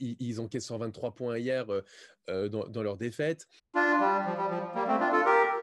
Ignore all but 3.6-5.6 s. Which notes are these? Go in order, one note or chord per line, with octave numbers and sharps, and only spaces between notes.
D4 F4
G3
F3
G3
F3
G3 A#3
A3 C4
D4 F4
F4 A4
G4 A#4